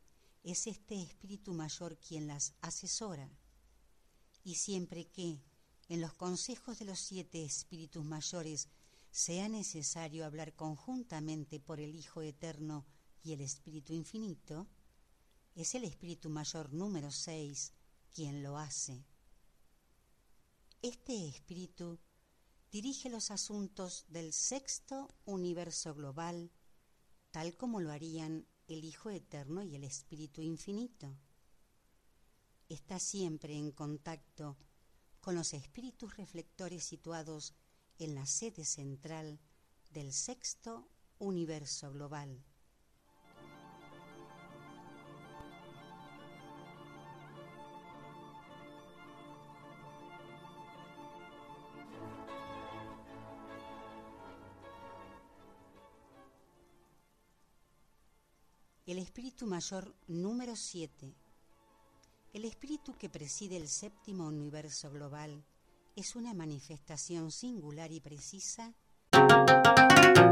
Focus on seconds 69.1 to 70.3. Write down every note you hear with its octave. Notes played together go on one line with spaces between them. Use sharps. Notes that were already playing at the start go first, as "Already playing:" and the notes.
C#3 F#3 C4
A#3
C4
A#3
C4
F#4
F4
F#4
A#2 F3